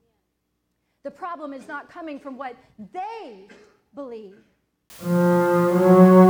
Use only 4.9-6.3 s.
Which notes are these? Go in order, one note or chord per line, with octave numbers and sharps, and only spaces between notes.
F3
F#3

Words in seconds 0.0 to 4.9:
The problem is not coming from what they believe,